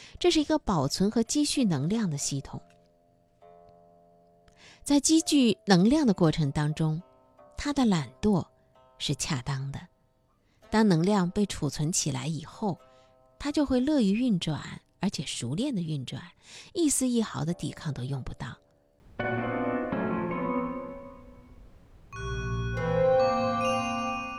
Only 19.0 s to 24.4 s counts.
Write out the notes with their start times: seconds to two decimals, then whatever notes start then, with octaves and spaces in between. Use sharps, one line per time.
19.19 A#2 F#4 D5 F#5
19.37 B3 C4 D4 D#4 F4 F#4
19.92 F#3 A3 C#4
20.11 F3
20.31 B3 C4 C#5
22.13 A#1 C3 C#6 F#6
22.77 E3 C4 C5 G5
23.20 A#3 D6
23.61 D#7 F7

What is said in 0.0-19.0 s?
这是一个保存和积蓄能量的系统。在积聚能量的过程当中，他的懒惰是恰当的。当能量被储存起来以后，他就会乐于运转，而且熟练的运转，一丝一毫的抵抗都用不到。